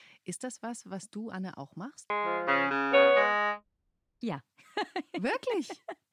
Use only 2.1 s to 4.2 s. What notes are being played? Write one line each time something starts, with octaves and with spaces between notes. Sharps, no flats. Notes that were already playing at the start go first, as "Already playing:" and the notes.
Already playing: G#3
F3
C#3
C#3
B3 C#5
G#3